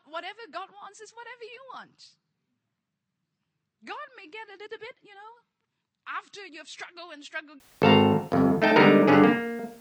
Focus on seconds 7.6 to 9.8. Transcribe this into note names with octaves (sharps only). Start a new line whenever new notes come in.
G#1 A4 F5 A#5
G1 F2
A3 D#4 G5 A5
D3 G3 G#3 B3 D#4 A#4
G2 D3 C#4 G#4
A#3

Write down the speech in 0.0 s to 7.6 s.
whatever God wants is whatever you want. God may get a little bit, you know, after you've struggled and struggled,